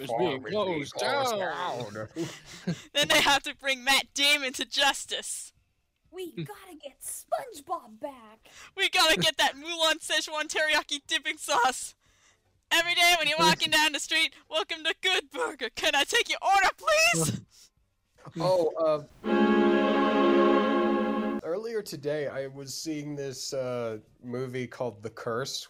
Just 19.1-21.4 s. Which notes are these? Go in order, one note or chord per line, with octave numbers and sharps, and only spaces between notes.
G#3 A3 C#4 F4 C5 C#5